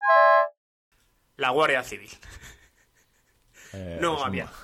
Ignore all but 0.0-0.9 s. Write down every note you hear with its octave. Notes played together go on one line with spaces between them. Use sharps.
D5 E5 G#5 C6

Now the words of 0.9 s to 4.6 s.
la Guardia Civil. Eh, no es un- había.